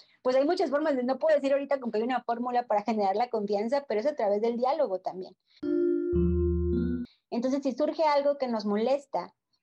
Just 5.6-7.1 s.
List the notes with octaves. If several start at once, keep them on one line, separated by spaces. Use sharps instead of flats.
D4 F4
D#2 F3
A#3 B3